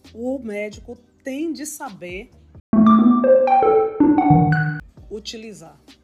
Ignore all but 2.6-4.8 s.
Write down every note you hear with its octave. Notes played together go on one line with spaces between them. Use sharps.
A3
D6
B3
C5
G5
A4
D4
F#5
D#3
F#6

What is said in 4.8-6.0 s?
utilizar.